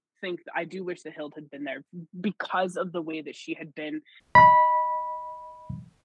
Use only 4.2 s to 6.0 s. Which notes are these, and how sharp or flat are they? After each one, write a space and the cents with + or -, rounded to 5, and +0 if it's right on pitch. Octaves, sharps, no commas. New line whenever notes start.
D#5 +0 B5 -10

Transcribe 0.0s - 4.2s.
think I do wish that Hild had been there because of the way that she had been